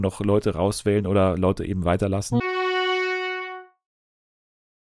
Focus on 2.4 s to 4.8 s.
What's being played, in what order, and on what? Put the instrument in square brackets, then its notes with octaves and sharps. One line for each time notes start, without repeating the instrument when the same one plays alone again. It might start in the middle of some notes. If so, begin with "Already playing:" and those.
Already playing: [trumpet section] F#4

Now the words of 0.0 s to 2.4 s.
noch Leute rauswählen oder Leute eben weiterlassen.